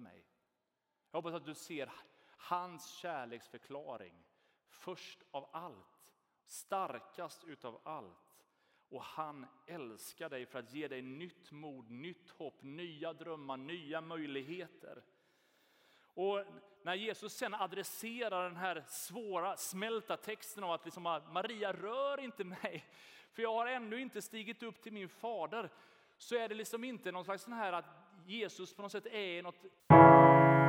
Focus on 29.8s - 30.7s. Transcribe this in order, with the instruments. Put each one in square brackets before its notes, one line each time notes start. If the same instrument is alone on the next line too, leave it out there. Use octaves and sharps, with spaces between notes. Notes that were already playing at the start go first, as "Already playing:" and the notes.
[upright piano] C#3 E3 C#4 E4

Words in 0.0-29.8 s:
mig. Jag hoppas att du ser hans kärleksförklaring först av allt, starkast utav allt. Och han älskar dig för att ge dig nytt mod, nytt hopp, nya drömmar, nya möjligheter. Och när Jesus sen adresserar den här svåra, smälta texten av att liksom, ah, Maria rör inte mig, för jag har ännu inte stigit upp till min fader, så är det liksom inte någon slags sån här att Jesus på något sätt är i något